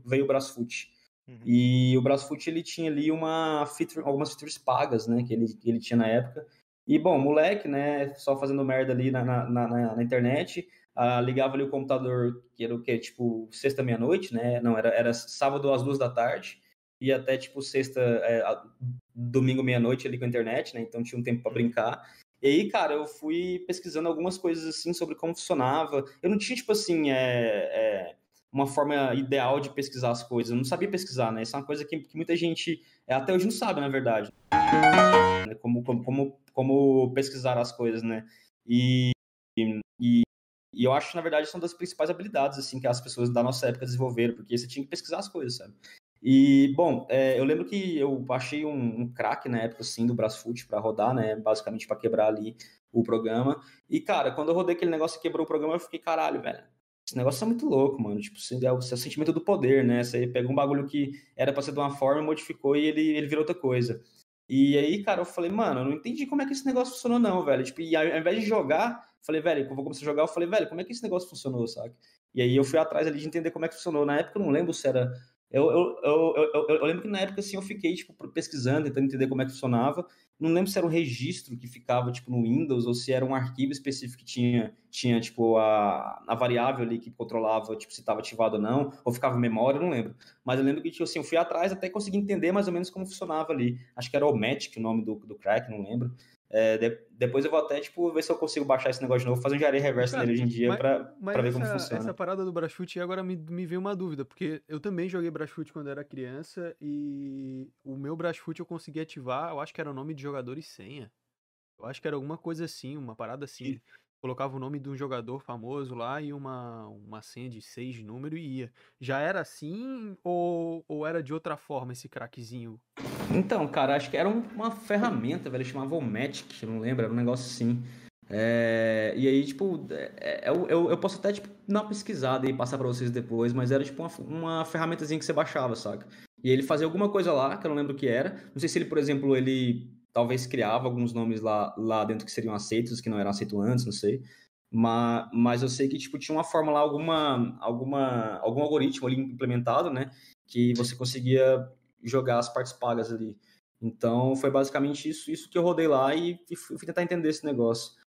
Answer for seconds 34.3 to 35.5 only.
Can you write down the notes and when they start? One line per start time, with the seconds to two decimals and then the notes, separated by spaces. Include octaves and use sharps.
34.52 D#2 G#5
34.67 D#3 G#5
34.83 F#5
34.93 F#3 D#5
35.13 F#2 A#4